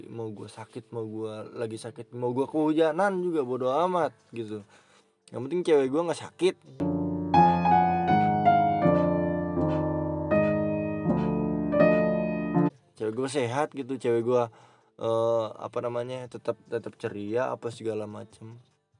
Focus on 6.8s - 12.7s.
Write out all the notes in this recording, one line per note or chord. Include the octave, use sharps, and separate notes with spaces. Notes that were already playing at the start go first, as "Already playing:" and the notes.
Already playing: F#2 D3 F3
F2 F3 G#5
G#5
F#5
G#2 D#3 F#5
F5
F2 D3 F3 D5
F2 D#3
G#2 D#3 D#5
D2 D3 F3
D5
D2 D3 F3 D#5
D3 F3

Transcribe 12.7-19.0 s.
Cewek gue sehat gitu. Cewek gue eh apa namanya tetap tetap ceria apa segala macem.